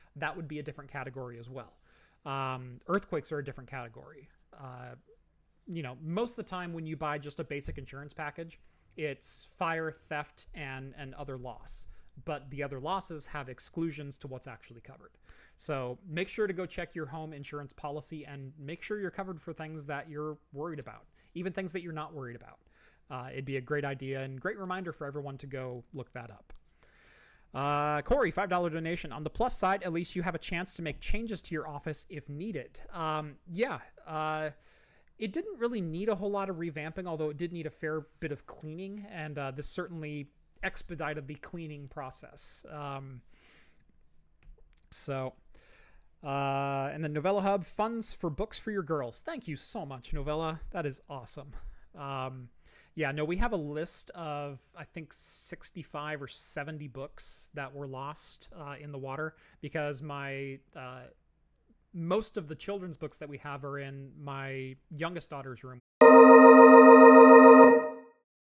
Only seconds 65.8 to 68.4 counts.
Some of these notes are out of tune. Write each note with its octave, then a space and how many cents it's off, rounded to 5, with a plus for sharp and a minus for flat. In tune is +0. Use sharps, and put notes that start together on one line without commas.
C4 +0 A#4 -10 D#5 +0